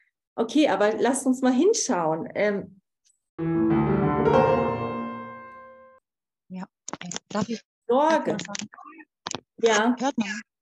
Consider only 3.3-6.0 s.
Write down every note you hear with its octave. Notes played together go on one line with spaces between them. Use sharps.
E3
A2
D2
G3
D3
A#3
A#4
A#2 C5
A#2